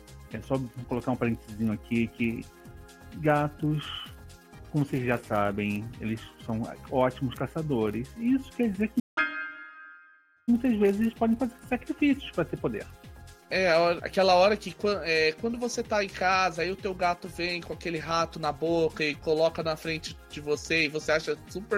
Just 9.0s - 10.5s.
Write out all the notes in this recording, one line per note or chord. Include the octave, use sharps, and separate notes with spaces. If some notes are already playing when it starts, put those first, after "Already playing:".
D#6 F6 G6 G#6 C7 D#7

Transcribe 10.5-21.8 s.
muitas vezes eles podem fazer sacrifícios para ter poder. É, aquela hora que é, quando você tá em casa, aí o teu gato vem com aquele rato na boca e coloca na frente de você e você acha super